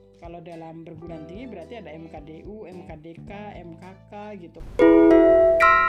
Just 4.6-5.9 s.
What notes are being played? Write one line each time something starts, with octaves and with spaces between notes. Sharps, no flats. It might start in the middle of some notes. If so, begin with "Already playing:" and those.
E4 G#4 B4
F#4 E5
C6 E6 F6 A#6 B6 D7